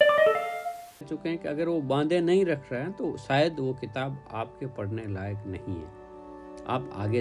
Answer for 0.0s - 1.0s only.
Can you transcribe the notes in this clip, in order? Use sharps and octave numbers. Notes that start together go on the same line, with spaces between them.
D5
D6
D#5
A4
F5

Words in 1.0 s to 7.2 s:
चुके हैं कि अगर वो बांधे नहीं रख रहे हैं तो शायद वो किताब आपके पढ़ने लायक नहीं है। आप आगे